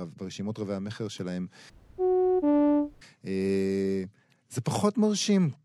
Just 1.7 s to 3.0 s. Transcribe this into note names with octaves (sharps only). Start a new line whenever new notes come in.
F#4
D4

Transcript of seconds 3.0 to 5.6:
אה, זה פחות מרשים.